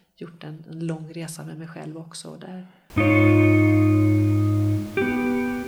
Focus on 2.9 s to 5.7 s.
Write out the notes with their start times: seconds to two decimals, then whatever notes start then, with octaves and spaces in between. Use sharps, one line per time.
2.96 G#2 D#4 F4 C#5
4.97 B3 G4